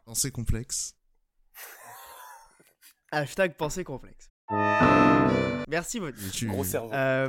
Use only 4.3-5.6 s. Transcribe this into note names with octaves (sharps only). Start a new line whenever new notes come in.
G#2 E4 D#5 A5
G1 C2 F3 D4 E6
B4 D5